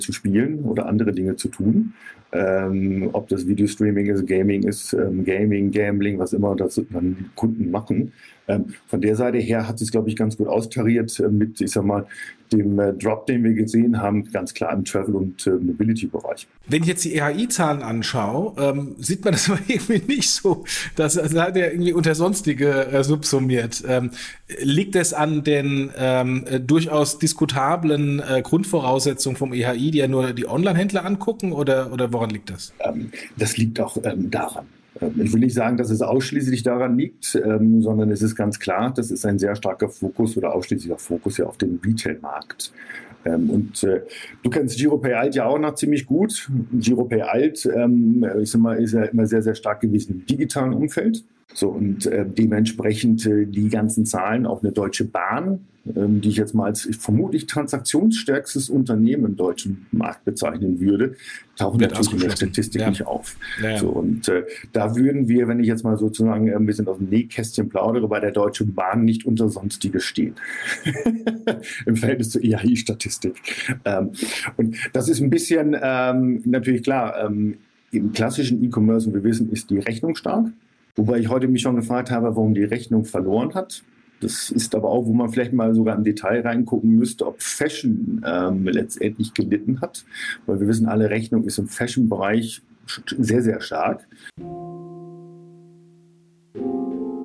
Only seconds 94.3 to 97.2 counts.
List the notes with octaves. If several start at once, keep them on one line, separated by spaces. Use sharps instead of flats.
E3 C#4 F4
G3 B3 C4 F4 G4 G#4
G#4 A4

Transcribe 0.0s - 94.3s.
zu spielen oder andere Dinge zu tun. Ähm, ob das Videostreaming ist, Gaming ist, ähm, Gaming, Gambling, was immer das dann die Kunden machen. Ähm, von der Seite her hat es, glaube ich, ganz gut austariert äh, mit, ich sag mal, dem äh, Drop, den wir gesehen haben, ganz klar im Travel- und äh, Mobility-Bereich. Wenn ich jetzt die EHI-Zahlen anschaue, ähm, sieht man das aber irgendwie nicht so. Das, das hat ja irgendwie unter sonstige äh, subsumiert. Ähm, liegt es an den ähm, äh, durchaus diskutablen äh, Grundvoraussetzungen vom EHI, die ja nur die Online-Händler angucken, oder, oder woran liegt das? Ähm, das liegt auch ähm, daran. Ich will nicht sagen, dass es ausschließlich daran liegt, ähm, sondern es ist ganz klar, das ist ein sehr starker Fokus oder ausschließlicher Fokus ja auf den Retail-Markt. Ähm, und äh, du kennst GiroPay Alt ja auch noch ziemlich gut. GiroPay Alt, ähm, sag mal, ist ja immer sehr, sehr stark gewesen im digitalen Umfeld. So, und äh, dementsprechend äh, die ganzen Zahlen, auch eine Deutsche Bahn, ähm, die ich jetzt mal als vermutlich transaktionsstärkstes Unternehmen im deutschen Markt bezeichnen würde, tauchen natürlich in der Statistik ja. nicht auf. Ja, ja. So, und äh, da würden wir, wenn ich jetzt mal sozusagen ein bisschen aus dem Nähkästchen plaudere, bei der Deutschen Bahn nicht unter Sonstige stehen. Im Verhältnis zur EHI-Statistik. Ähm, und das ist ein bisschen ähm, natürlich klar, ähm, im klassischen E-Commerce, und wir wissen, ist die Rechnung stark. Wobei ich heute mich schon gefragt habe, warum die Rechnung verloren hat. Das ist aber auch, wo man vielleicht mal sogar im Detail reingucken müsste, ob Fashion ähm, letztendlich gelitten hat. Weil wir wissen, alle Rechnung ist im Fashion-Bereich sehr, sehr stark.